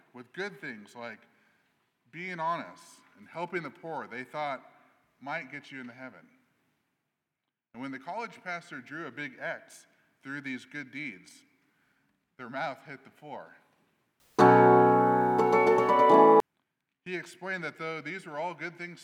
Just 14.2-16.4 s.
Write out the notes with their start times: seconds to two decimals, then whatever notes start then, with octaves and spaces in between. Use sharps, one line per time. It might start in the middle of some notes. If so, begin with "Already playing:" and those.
14.38 B2 F#3 C#4 A4 C#5
15.38 A4 C#5
15.52 A4 C#5
15.67 F#4 A4
15.78 A4 C#5
15.89 B4 D5
15.99 B4 D5
16.09 E3 A3 C#4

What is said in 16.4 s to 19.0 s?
He explained that though these were all good things